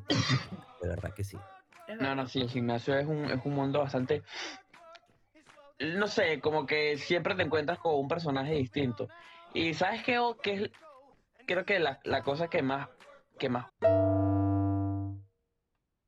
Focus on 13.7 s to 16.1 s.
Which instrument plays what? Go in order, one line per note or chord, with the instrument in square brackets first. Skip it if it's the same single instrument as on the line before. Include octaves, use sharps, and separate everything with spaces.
[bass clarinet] G2 [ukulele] A#4 E5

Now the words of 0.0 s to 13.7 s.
todo, de verdad que sí. No, no, sí, el gimnasio es un, es un mundo bastante. No sé, como que siempre te encuentras con un personaje distinto. Y sabes qué, O- qué es, creo que la, cosa que más, que más